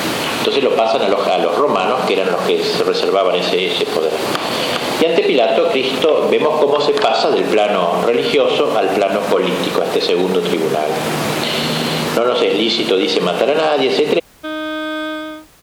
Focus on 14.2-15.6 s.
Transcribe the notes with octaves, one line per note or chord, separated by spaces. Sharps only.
D#4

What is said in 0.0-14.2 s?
Entonces lo pasan a los, romanos, que eran los que se reservaban ese, ese poder. Y ante Pilato, Cristo, vemos cómo se pasa del plano religioso al plano político, a este segundo tribunal. No nos es lícito, dice, matar a nadie, etc.